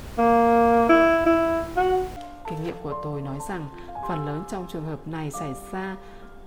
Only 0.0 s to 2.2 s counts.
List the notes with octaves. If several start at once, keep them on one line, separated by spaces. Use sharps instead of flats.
A#3
E4
E4
F#4